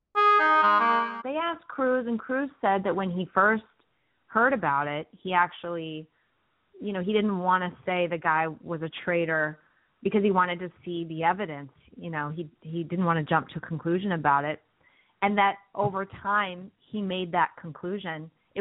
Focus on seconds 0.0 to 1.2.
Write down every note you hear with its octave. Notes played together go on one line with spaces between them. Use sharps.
G#4
D#4
G#3
A#3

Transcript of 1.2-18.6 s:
they asked cruz and cruz said that when he first heard about it he actually you know he didn't want to say the guy was a traitor because he wanted to see the evidence you know he he didn't want to jump to a conclusion about it and that over time he made that conclusion. It